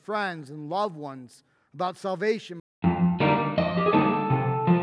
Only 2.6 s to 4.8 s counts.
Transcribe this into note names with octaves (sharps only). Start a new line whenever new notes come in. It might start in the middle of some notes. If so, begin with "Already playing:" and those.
F2
D3 G3 A#3 D#4
F2 D#5
G4
G#4
D3 G3 A#3 D#4 A4
C3
F3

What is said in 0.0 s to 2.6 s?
friends and loved ones about salvation